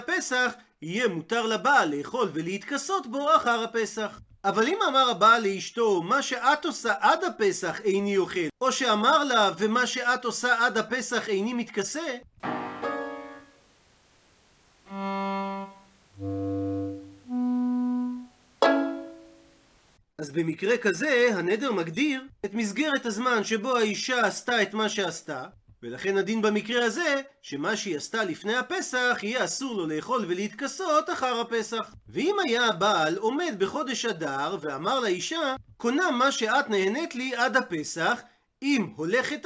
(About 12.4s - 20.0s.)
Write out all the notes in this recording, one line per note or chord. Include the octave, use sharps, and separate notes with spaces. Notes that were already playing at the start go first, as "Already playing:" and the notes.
B1 G#2 D3 D#3 G#3
A#3 C#4 D4 C#5 D#6
G3
G2
B3
C#4 E4 C#5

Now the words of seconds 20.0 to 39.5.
אז במקרה כזה, הנדר מגדיר את מסגרת הזמן שבו האישה עשתה את מה שעשתה, ולכן הדין במקרה הזה, שמה שהיא עשתה לפני הפסח, יהיה אסור לו לאכול ולהתכסות אחר הפסח. ואם היה הבעל עומד בחודש אדר ואמר לאישה, קונה מה שאת נהנית לי עד הפסח, אם הולכת